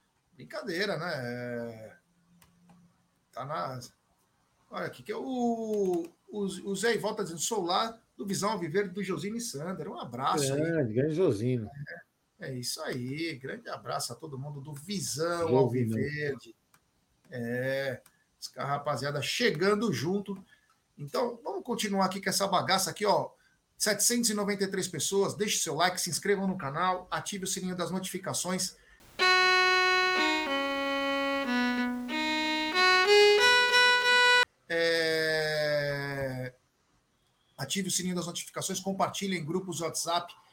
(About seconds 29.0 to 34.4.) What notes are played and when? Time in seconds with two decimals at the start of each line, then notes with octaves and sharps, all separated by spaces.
29.19 F#4
30.16 D#4
30.49 C#4
31.46 B3
32.10 D#4
32.74 F#4
33.07 G#4
33.39 B4
33.71 B4
34.03 B4